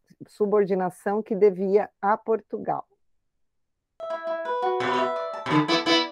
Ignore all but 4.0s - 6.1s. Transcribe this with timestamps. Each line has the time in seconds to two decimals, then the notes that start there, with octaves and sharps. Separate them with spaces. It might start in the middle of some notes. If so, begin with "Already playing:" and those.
Already playing: E5
4.10 E4
4.27 E4
4.45 B4
4.62 F#4
4.80 B2 B4
4.98 E5
5.16 D5
5.33 A5
5.46 B2
5.51 D3 A4
5.68 B3 E4 D6
5.86 B3 E4 D5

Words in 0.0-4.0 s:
subordinação que devia a Portugal.